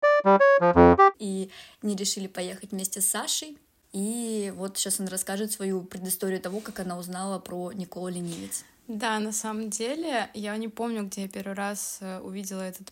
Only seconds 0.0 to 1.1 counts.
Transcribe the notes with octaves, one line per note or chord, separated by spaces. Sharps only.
D5
G3
C#5
F3
F2
G4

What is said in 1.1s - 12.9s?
и не решили поехать вместе с Сашей. И вот сейчас он расскажет свою предысторию того, как она узнала про Никола Ленивец. Да, на самом деле, я не помню, где я первый раз э, увидела этот